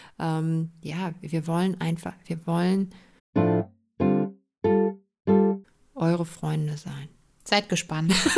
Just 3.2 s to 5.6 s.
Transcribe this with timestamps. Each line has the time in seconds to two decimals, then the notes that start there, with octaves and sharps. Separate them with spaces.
3.36 A2 F3 A3 D4 F4
4.00 D3 G3 C4 F4
4.64 G3 F4 A4
5.27 G3 F4 A4